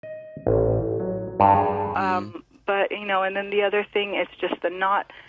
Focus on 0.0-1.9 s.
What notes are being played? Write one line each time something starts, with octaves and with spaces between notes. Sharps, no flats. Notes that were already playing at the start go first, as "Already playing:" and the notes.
D#5
A1
F#3
G2
G#4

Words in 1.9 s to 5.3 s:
Um, but, you know, and then the other thing is just the not